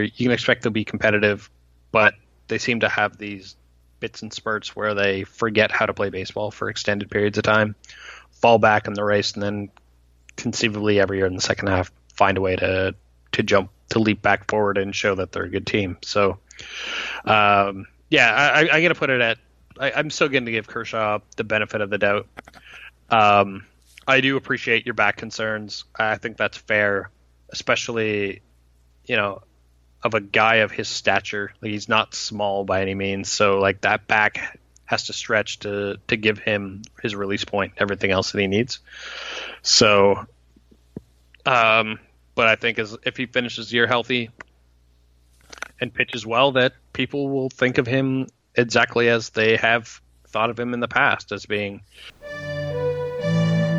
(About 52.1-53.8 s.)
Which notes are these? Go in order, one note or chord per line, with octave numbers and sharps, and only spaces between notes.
F#2 D3 D5
B4
A2 E3 D5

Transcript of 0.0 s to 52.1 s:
You can expect they'll be competitive, but they seem to have these bits and spurts where they forget how to play baseball for extended periods of time, fall back in the race, and then conceivably every year in the second half find a way to to jump to leap back forward and show that they're a good team. So, um, yeah, I, I, got to put it at. I, I'm still going to give Kershaw the benefit of the doubt. Um, I do appreciate your back concerns. I think that's fair, especially, you know, of a guy of his stature. Like he's not small by any means, so like that back has to stretch to to give him his release point, everything else that he needs. So, um, but I think as if he finishes the year healthy and pitches well, that people will think of him exactly as they have thought of him in the past as being,